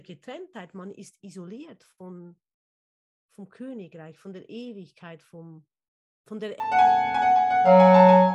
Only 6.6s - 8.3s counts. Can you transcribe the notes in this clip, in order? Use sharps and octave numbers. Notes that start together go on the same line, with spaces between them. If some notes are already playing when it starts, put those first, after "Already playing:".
Already playing: A5
F#5
G#5
G#5
F#5
G#5
F#5
F#3 F5
G#5
A5
G#5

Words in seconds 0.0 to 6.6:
Getrenntheit, man ist isoliert von, vom Königreich, von der Ewigkeit, vom, von der